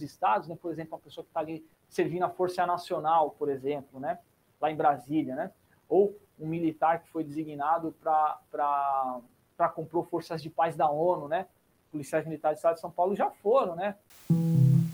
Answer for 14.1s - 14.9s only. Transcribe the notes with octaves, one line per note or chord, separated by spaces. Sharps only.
E3
C3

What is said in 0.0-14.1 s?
estados, né? por exemplo, uma pessoa que está ali servindo a Força Nacional, por exemplo, né? lá em Brasília, né? ou um militar que foi designado para compor forças de paz da ONU, né? policiais militares do Estado de São Paulo já foram, né?